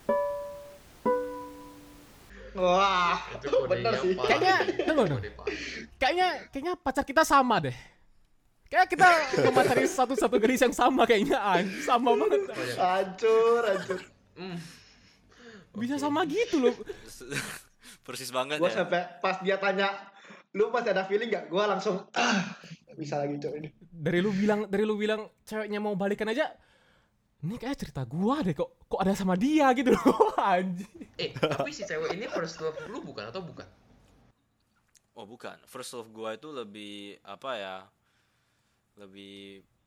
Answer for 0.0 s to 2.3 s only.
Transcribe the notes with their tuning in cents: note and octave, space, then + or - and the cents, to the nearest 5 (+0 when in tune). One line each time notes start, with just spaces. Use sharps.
D5 -30 B5 +0
D4 -10 B4 +10 B5 +0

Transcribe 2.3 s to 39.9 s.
Wah, Itu kode bener yang sih. Kayaknya, tunggu, paling. Kayaknya kayaknya pacar kita sama deh. Kayak kita memateri satu-satu garis yang sama kayaknya an. Sama banget. Hancur, hancur. Hmm. Bisa sama gitu loh. persis banget Gue ya sampai pas dia tanya, lu masih ada feeling nggak? Gue langsung ah, bisa lagi cok ini. Dari lu bilang dari lu bilang ceweknya mau balikan aja. Ini kayak cerita gua deh kok kok ada sama dia gitu loh. Anjing. Eh, tapi si cewek ini first love lu bukan atau bukan? oh bukan first love gua itu lebih apa ya lebih